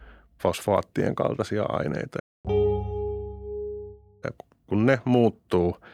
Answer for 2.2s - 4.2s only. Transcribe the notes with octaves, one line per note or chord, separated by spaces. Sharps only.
C#2 G2 G#4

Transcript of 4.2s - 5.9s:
Ja kun ne muuttuu,